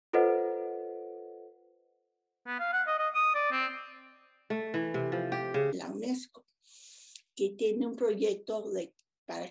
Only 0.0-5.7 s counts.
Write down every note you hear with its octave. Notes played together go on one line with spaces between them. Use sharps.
F4 A4 B4 C5 D#5 F#5
B3
F5
F#5
D#5
D#5
D#6
D5
C4
A3
E3
C3
F3
G4
C#3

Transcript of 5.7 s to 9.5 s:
la UNESCO, que tiene un proyecto de, para